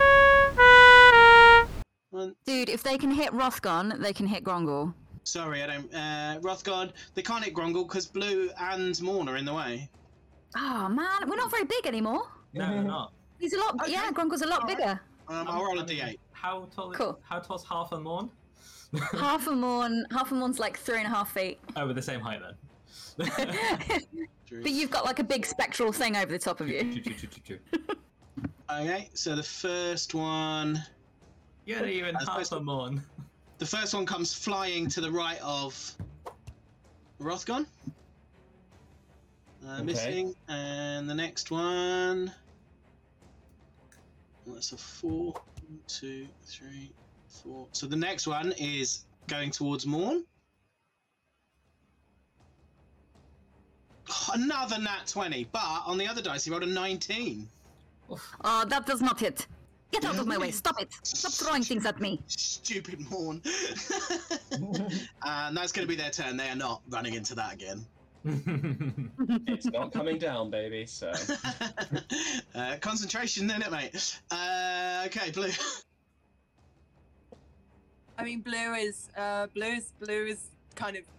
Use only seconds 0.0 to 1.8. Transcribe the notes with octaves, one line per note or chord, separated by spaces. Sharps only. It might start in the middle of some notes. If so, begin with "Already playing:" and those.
Already playing: C#5
B4
A#4